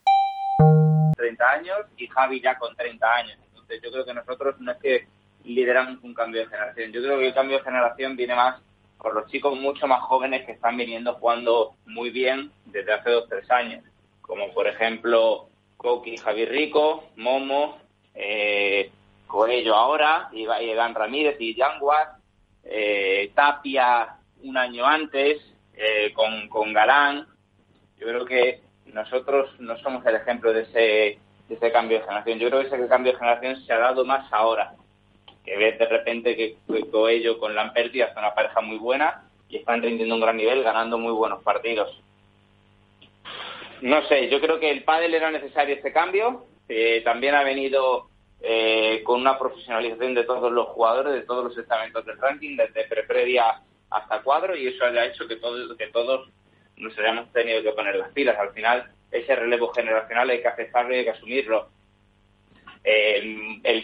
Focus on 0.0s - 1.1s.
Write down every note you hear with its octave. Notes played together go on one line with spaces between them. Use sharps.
G5
D#3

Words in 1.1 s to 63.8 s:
30 años, y Javi ya con 30 años. Entonces yo creo que nosotros no es que lideramos un cambio de generación, yo creo que el cambio de generación viene más por los chicos mucho más jóvenes que están viniendo jugando muy bien desde hace dos, tres años como por ejemplo Coqui Javier Rico, Momo, eh, Coello ahora, Iván Ramírez y Yanguas, eh, Tapia un año antes, eh, con, con Galán. Yo creo que nosotros no somos el ejemplo de ese, de ese cambio de generación. Yo creo que ese cambio de generación se ha dado más ahora, que ves de repente que Coello con Lamperti hace una pareja muy buena y están rindiendo un gran nivel, ganando muy buenos partidos. No sé, yo creo que el pádel era necesario este cambio. Eh, también ha venido eh, con una profesionalización de todos los jugadores, de todos los estamentos del ranking, desde pre-previa hasta cuadro, y eso haya hecho que todos, que todos nos hayamos tenido que poner las pilas. Al final, ese relevo generacional hay que aceptarlo y hay que asumirlo. el